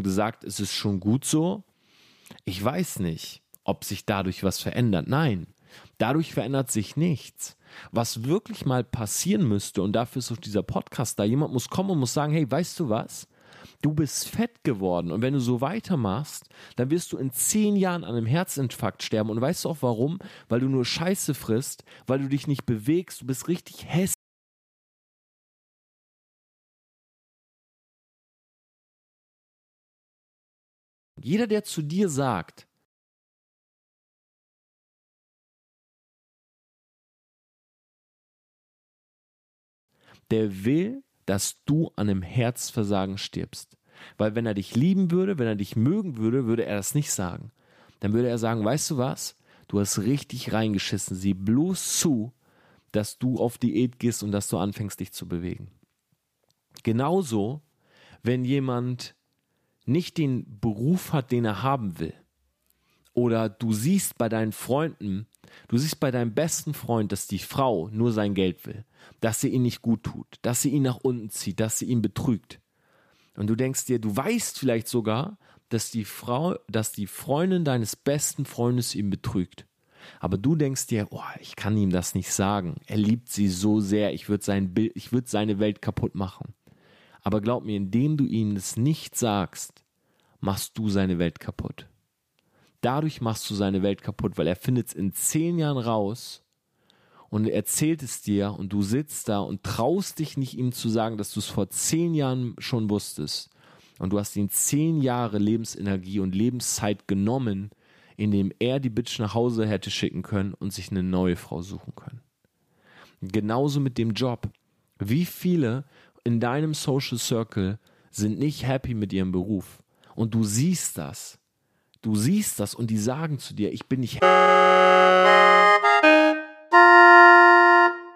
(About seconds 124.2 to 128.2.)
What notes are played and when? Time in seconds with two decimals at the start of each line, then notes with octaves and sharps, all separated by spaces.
124.22 F#3 G#4
124.47 F#3
125.24 G#4 D#5 C6
125.83 G#4 F5 A#5
126.03 D#4 G#5
126.73 F4 A#5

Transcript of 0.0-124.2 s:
gesagt, es ist schon gut so. Ich weiß nicht, ob sich dadurch was verändert. Nein, dadurch verändert sich nichts. Was wirklich mal passieren müsste, und dafür ist auch dieser Podcast da, jemand muss kommen und muss sagen, hey, weißt du was? Du bist fett geworden und wenn du so weitermachst, dann wirst du in zehn Jahren an einem Herzinfarkt sterben. Und weißt du auch warum? Weil du nur Scheiße frisst, weil du dich nicht bewegst, du bist richtig hässlich. Jeder, der zu dir sagt, der will, dass du an einem Herzversagen stirbst. Weil wenn er dich lieben würde, wenn er dich mögen würde, würde er das nicht sagen. Dann würde er sagen, weißt du was? Du hast richtig reingeschissen. Sieh bloß zu, dass du auf Diät gehst und dass du anfängst, dich zu bewegen. Genauso, wenn jemand nicht den Beruf hat, den er haben will. Oder du siehst bei deinen Freunden, du siehst bei deinem besten Freund, dass die Frau nur sein Geld will, dass sie ihn nicht gut tut, dass sie ihn nach unten zieht, dass sie ihn betrügt. Und du denkst dir, du weißt vielleicht sogar, dass die Frau, dass die Freundin deines besten Freundes ihn betrügt. Aber du denkst dir, oh, ich kann ihm das nicht sagen. Er liebt sie so sehr, ich würde sein Bild, ich würde seine Welt kaputt machen. Aber glaub mir, indem du ihm das nicht sagst, machst du seine Welt kaputt. Dadurch machst du seine Welt kaputt, weil er findet es in zehn Jahren raus und erzählt es dir und du sitzt da und traust dich nicht ihm zu sagen, dass du es vor zehn Jahren schon wusstest. Und du hast ihn zehn Jahre Lebensenergie und Lebenszeit genommen, indem er die Bitch nach Hause hätte schicken können und sich eine neue Frau suchen können. Genauso mit dem Job. Wie viele in deinem Social Circle sind nicht happy mit ihrem Beruf. Und du siehst das. Du siehst das und die sagen zu dir, ich bin nicht